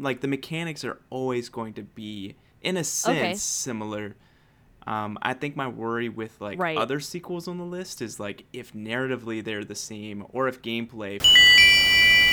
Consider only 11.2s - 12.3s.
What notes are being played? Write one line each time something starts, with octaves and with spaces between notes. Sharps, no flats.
F#7
B6
B6
D7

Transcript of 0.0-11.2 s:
Like the mechanics are always going to be in a sense Okay. similar. Um, I think my worry with like Right. other sequels on the list is like if narratively they're the same, or if gameplay